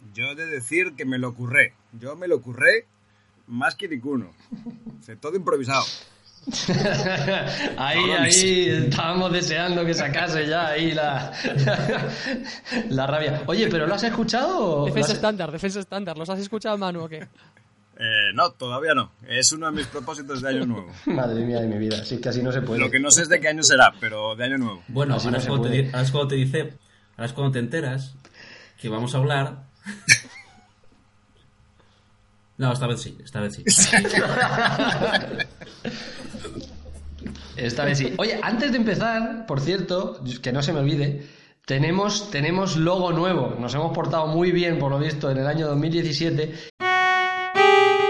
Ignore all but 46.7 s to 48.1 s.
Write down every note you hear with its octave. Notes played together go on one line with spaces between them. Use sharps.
F#4
G4 G#4